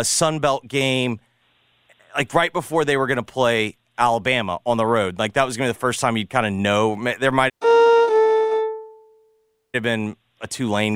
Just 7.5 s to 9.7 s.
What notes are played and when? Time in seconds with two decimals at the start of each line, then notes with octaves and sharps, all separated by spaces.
7.63 A#4
8.11 A4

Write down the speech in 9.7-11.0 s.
have been a two lane